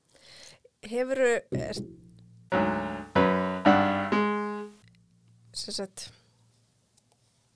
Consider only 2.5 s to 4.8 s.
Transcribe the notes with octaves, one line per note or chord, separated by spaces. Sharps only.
D2 G#2 F#3
F#2 F#3 B4
G#1 G2 D4 F#5
G#3